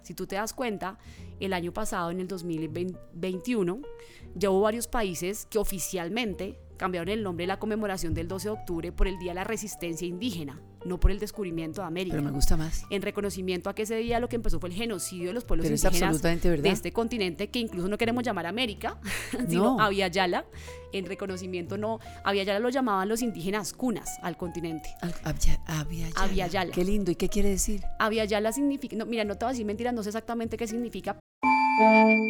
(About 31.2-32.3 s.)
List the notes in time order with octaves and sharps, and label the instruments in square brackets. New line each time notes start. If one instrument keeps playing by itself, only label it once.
[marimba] C4 [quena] A5 [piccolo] D7
[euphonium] A3